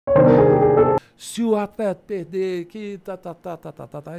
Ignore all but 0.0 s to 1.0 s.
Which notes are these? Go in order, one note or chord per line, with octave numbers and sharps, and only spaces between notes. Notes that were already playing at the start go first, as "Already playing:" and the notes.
C#5
C3 D#3 G3 B3 D4 C5
A#4
G#4
G4
G#4
A4